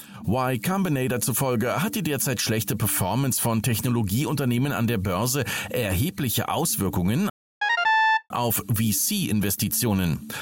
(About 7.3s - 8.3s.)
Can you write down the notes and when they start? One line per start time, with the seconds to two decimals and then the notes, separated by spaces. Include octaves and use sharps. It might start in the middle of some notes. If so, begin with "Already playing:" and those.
7.61 G#5
7.69 A#5
7.77 F5
7.85 A5